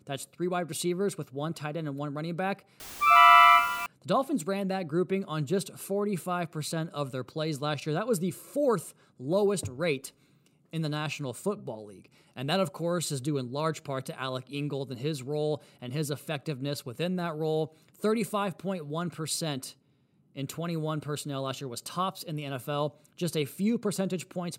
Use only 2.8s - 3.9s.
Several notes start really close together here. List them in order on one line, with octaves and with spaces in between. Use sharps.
D6 E6 F5 B5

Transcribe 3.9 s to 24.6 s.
The Dolphins ran that grouping on just 45% of their plays last year. That was the fourth lowest rate in the National Football League. And that, of course, is due in large part to Alec Ingold and his role and his effectiveness within that role. 35.1% in 21 personnel last year was tops in the NFL, just a few percentage points